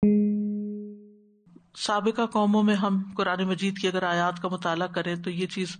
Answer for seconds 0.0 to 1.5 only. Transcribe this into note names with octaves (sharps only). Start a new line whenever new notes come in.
G#3